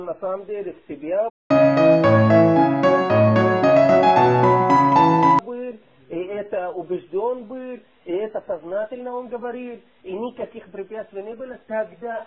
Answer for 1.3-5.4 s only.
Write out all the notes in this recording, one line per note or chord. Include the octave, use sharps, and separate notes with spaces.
C#3 D#5
E3 D#5
A2 C#5
E3 E5
C#3 G#5
F#3 C#5
A2 D#5
F#3 C#5
C#3 D#5
E5
F#3 E5
G#5
B2 A5
F#3 B5
C#3 B5
B5
E3 A5
C#3 B5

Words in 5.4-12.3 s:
был, и это убежден был, и это сознательно он говорит, и никаких препятствий не было, тогда